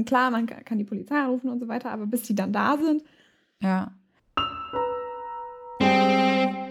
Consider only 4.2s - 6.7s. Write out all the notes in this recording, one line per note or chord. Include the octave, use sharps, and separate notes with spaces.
E6 F7
B4 A#5
G3 G#3 C4 G#4 G5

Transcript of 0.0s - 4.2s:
Klar, man kann die Polizei rufen und so weiter, aber bis die dann da sind. Ja.